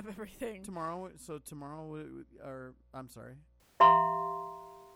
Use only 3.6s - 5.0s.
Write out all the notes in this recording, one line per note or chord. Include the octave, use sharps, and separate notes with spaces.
G4 E5 F5 A#5 C6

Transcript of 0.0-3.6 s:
have everything. tomorrow. So tomorrow, or I'm sorry,